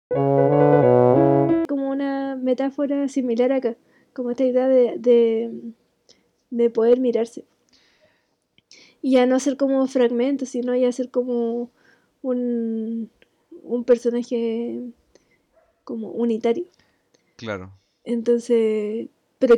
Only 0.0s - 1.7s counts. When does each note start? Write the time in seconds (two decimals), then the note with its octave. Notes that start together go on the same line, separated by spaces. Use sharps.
0.11 B4
0.15 C#3 C#5
0.38 B4
0.49 D3 C#5
0.60 B4
0.72 B4
0.82 B2 C#5
1.15 C#3 E4
1.49 E4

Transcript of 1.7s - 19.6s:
como una metáfora similar acá. Como esta idea de, de, de poder mirarse. Y ya no ser como fragmentos, sino ya ser como un, un personaje como unitario. Claro, Entonces, pero